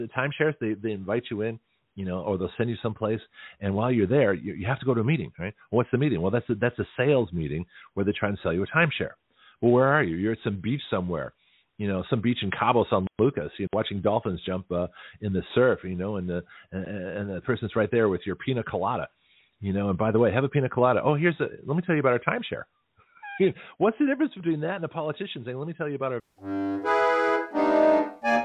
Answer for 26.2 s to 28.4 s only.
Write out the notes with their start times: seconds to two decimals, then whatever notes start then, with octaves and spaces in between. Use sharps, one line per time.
26.39 G2
26.84 E4 G#4 B4
27.53 G3 A3 B3 D4 D#4
28.24 D#2 A#3 D5 G#5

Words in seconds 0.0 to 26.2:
The timeshares they they invite you in you know, or they'll send you someplace, and while you're there, you, you have to go to a meeting, right? Well, what's the meeting? Well, that's a, that's a sales meeting where they're trying to sell you a timeshare. Well, where are you? You're at some beach somewhere, you know, some beach in Cabo San Lucas, you know, watching dolphins jump uh, in the surf, you know, and the and, the person's right there with your pina colada, you know. And by the way, have a pina colada. Oh, here's a. Let me tell you about our timeshare. What's the difference between that and a politician saying, "Let me tell you about our